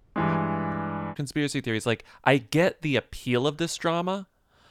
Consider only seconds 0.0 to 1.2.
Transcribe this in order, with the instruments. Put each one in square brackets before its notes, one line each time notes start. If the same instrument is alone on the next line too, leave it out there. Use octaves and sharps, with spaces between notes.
[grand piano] G2 E3 G#3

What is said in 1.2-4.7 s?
conspiracy theories. Like I get the appeal of this drama.